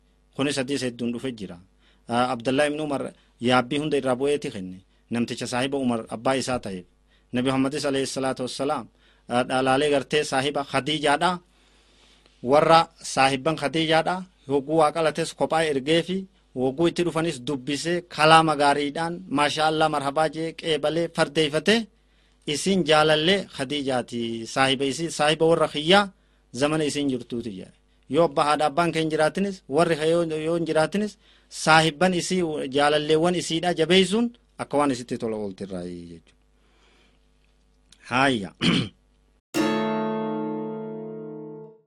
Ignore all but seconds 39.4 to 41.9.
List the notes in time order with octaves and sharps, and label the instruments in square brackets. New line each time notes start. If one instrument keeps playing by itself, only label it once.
[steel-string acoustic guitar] D#3 A3 C#5 [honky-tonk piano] D#4 F4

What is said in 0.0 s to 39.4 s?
kunis hadiisa hedduun dhufe jira. Abdallah ibn umar yaabbii hunda irraa bu'eeti kenne. Namticha saahiba umar abbaa isaa ta'eef. Nabi muhammadis alayhi salaatu wassalaam dhalaalee gartee saahiba khadiijaadha warra saahibban khadiijaadha hogguu waa qalates kophaa ergeefi hogguu itti dhufanis dubbisee kalaama gaariidhaan maashaallah marhabaa jee qeebalee fardeeyfate isin jaalallee khadiijaati saahiba isii saahiba warra kiyyaa zamana isin jirtuuti jedhe yoo abba haadha abbaan keen jiraatinis warri yoo jiraatinis saahibban isii jaalalleewwan isiidha jabeeysuun akka waan isitti tola ooltirraayi jechuudha. Haayya.